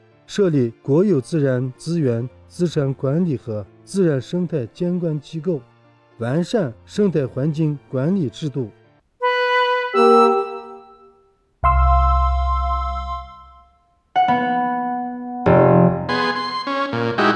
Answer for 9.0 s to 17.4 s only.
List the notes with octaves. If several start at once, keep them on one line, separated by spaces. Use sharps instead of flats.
B4
A#3 G4 E6
C2 F5 C6 E6
F#5
B3
F1
B3 G#4 C6
C6
C#4
A#2
G#3 D#4 E4 F#4 G4